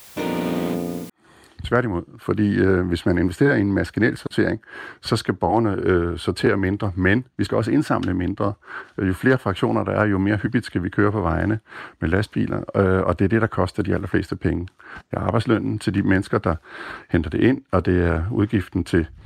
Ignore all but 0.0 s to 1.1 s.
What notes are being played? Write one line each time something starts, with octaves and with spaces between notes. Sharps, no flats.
F2 A#2 F3 G3 B3 D4 D#4 A#4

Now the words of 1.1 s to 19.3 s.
Tværtimod, fordi øh, hvis man investerer i en maskinel sortering, så skal borgerne øh, sortere mindre, men vi skal også indsamle mindre. Øh, jo flere fraktioner der er, jo mere hyppigt skal vi køre på vejene med lastbiler, øh, og det er det, der koster de allerfleste penge. Det er arbejdslønnen til de mennesker, der henter det ind, og det er udgiften til